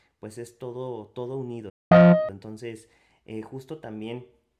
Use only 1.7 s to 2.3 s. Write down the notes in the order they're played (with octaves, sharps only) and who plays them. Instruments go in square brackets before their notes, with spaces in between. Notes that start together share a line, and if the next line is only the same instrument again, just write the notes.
[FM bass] F3 [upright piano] D#5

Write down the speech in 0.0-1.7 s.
pues es todo, todo unido.